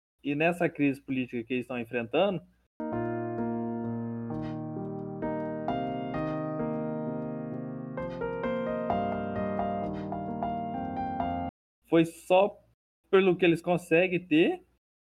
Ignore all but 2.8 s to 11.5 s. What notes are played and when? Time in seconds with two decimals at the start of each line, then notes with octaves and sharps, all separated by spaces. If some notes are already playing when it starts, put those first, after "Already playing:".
Already playing: A#3 D#4
2.92 A#2 F4
3.38 A#3
3.84 A#2
4.30 D#3
4.76 G3
5.22 A#3 D#4
5.68 C3 F5
6.14 D#3 D#5
6.59 A#3
7.07 C3
7.52 C3
7.97 F3 C5
8.21 A#4
8.43 A#3 C5
8.66 D#5
8.90 G2 F5
9.12 F5
9.35 G2 D#5
9.59 F5
9.82 D#3
10.12 F5
10.28 A#3
10.43 F5
10.74 F2 G5
10.97 G5
11.20 F2 F5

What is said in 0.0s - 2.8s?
E nessa crise política que eles estão enfrentando,